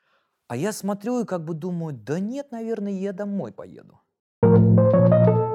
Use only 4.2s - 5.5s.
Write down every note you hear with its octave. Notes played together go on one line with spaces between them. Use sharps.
A2 F3 A#4
C5
A#2 F3 C#5
D#5
A4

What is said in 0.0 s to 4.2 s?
А я смотрю и как бы думаю, да нет, наверное, я домой поеду.